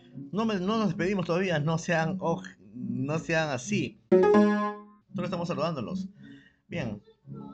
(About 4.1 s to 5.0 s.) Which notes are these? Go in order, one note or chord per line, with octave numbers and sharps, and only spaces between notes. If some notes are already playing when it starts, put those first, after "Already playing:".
F#3
G#4
G#3